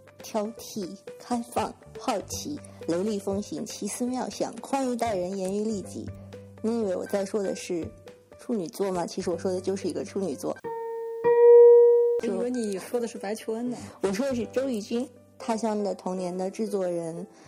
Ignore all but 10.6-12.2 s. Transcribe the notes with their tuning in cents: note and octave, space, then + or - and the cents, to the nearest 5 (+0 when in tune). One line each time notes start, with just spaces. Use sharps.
A#4 -30
A#4 +35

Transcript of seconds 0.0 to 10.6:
挑剔、开放、好奇、雷厉风行、奇思妙想、宽于待人、严于律己。你以为我在说的是？处女座吗，其实我说的就是一个处女座。